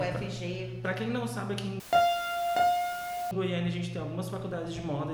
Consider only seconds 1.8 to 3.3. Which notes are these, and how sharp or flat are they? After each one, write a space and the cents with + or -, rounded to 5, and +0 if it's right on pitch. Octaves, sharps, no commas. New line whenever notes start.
F5 -15
F5 +20